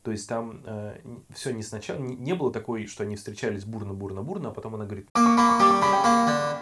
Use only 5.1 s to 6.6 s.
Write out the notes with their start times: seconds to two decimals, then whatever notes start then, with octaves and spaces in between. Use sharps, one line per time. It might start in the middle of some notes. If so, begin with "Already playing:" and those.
5.15 A#3 D6
5.26 C#6
5.37 A#3 B5
5.49 C#6
5.60 G3 D6
5.71 C#6
5.82 C#3 B5
5.93 G5
6.04 A#3 B5
6.27 D3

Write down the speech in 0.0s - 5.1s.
То есть там все не сначала, не, не было такой, что они встречались бурно-бурно-бурно, а потом она говорит,